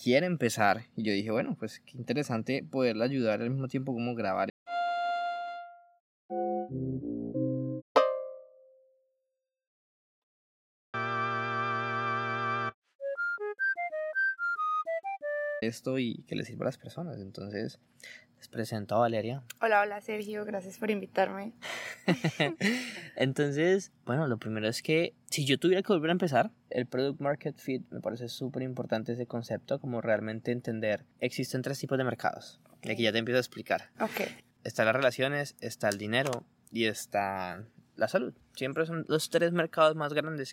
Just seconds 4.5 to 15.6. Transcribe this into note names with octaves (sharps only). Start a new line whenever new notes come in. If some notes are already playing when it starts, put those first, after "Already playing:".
F5
G#3 F4 C5 F#5
E2 C3
A#1
C3 D#4 C5
C5 D5 D#5
A#2 G4 D5 E5 G5 D6
C#5
F6
G#4
G6
F5
D#5
G6
F6
D#6
E5
G5
D5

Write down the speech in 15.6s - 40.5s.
esto y que le sirva a las personas. Entonces, les presento a Valeria. Hola, hola Sergio, gracias por invitarme. Entonces, bueno, lo primero es que si yo tuviera que volver a empezar, el Product Market Fit me parece súper importante ese concepto, como realmente entender, existen tres tipos de mercados. De aquí ya te empiezo a explicar. Ok. Están las relaciones, está el dinero y está la salud. Siempre son los tres mercados más grandes